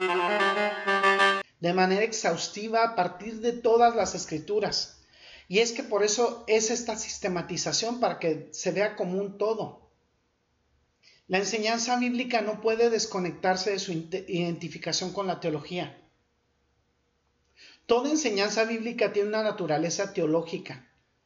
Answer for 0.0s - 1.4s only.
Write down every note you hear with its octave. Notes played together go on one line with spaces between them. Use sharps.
F#3
F3
F#3
F3
G#3
G3
G#3
G3
G3
G3